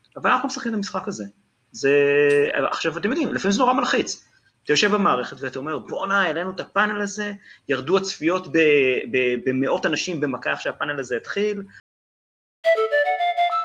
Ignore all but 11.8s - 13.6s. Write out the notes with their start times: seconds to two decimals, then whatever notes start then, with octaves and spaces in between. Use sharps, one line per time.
12.65 E5
12.76 A4
12.91 D5
13.05 F#5
13.18 F5
13.37 F5
13.51 E6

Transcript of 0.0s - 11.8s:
אבל אנחנו משחקים את המשחק הזה. זה... עכשיו, אתם יודעים, לפעמים זה נורא מלחיץ. אתה יושב במערכת ואתה אומר, בואנה, העלינו את הפאנל הזה, ירדו הצפיות במאות אנשים במכה איך שהפאנל הזה התחיל,